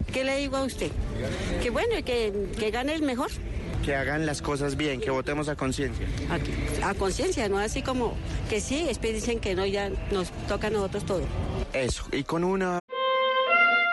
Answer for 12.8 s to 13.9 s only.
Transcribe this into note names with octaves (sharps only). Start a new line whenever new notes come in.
C5
F5